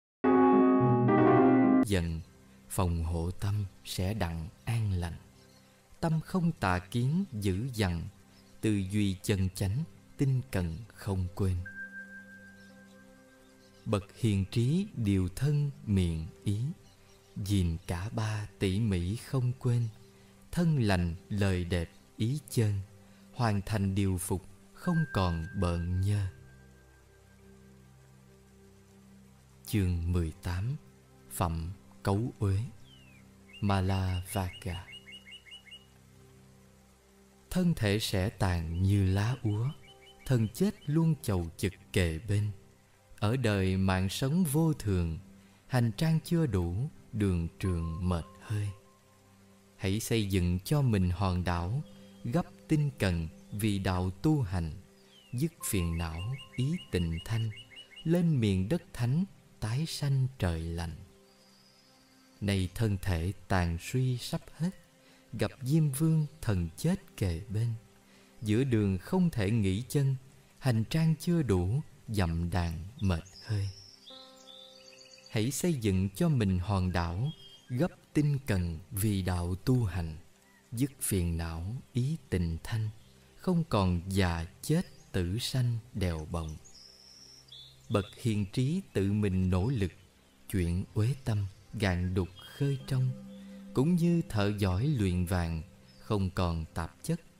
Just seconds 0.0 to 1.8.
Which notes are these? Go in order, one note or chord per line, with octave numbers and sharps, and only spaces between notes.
C4 F#4 G#4
G#3
B2
D#4 G4
F#4
F4 G4
C4
G#3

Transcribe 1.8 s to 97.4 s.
giận, Phòng hộ tâm sẽ đặng an lành. Tâm không tà kiến dữ dằn, Tư duy chân chánh tinh cần không quên. Bậc hiền trí điều thân miệng ý. Gìn cả ba tỉ mỉ không quên, Thân lành, lời đẹp, ý chân, Hoàn thành điều phục, không còn bợn nhơ. Chương 18 Phẩm Cấu Uế Malavaka Thân thể sẽ tàn như lá úa, Thân chết luôn chầu chực kề bên. Ở đời mạng sống vô thường, Hành trang chưa đủ Đường trường mệt hơi. Hãy xây dựng cho mình hòn đảo, Gấp tinh cần vì đạo tu hành, Dứt phiền não ý tình thanh, Lên miền đất thánh tái sanh trời lành. Nay thân thể tàn suy sắp hết, Gặp Diêm Vương thần chết kề bên, Giữa đường không thể nghỉ chân, Hành trang chưa đủ, Dậm đàn mệt hơi. Hãy xây dựng cho mình hòn đảo, Gấp tinh cần vì đạo tu hành. Dứt phiền não, ý tình thanh, Không còn già chết tử sanh đèo bồng. Bậc hiền trí tự mình nỗ lực Chuyện uế tâm, gạn đục khơi trong. Cũng như thợ giỏi luyện vàng, Không còn tạp chất,